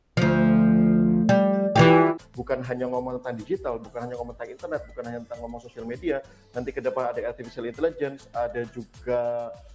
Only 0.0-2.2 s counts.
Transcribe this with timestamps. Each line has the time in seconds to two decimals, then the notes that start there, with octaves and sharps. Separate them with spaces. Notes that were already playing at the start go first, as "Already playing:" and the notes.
0.17 D2 F3
1.29 G3
1.76 E3 F4 G4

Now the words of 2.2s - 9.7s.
Bukan hanya ngomong tentang digital, bukan hanya ngomong tentang internet, bukan hanya tentang ngomong sosial media. Nanti ke depan ada artificial intelligence, ada juga